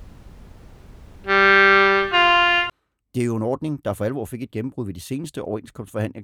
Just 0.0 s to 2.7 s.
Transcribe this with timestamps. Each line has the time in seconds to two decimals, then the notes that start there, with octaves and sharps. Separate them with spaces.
1.27 G3
2.13 F4